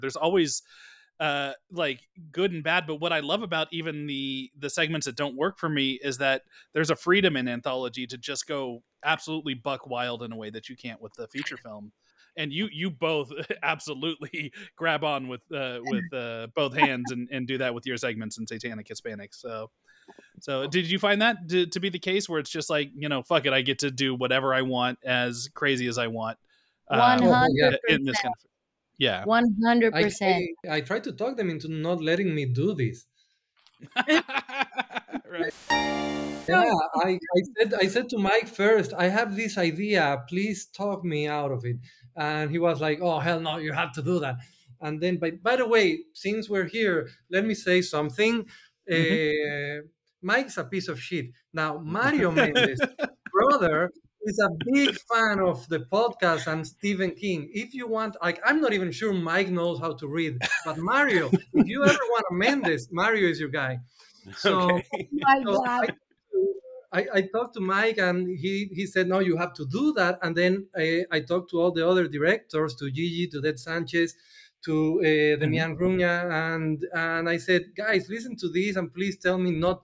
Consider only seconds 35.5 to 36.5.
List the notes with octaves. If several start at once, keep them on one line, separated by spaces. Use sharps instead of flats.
D2 D5 F5 G#5 A#5 A#6 D7